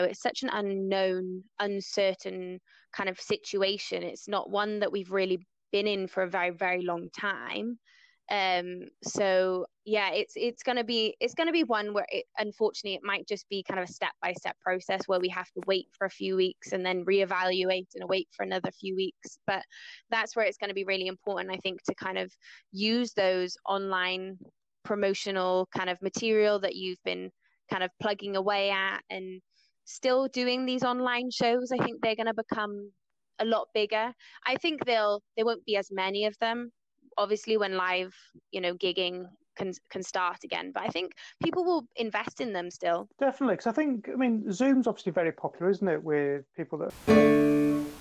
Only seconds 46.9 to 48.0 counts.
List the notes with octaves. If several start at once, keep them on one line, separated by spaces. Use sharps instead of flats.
D3 A3 D5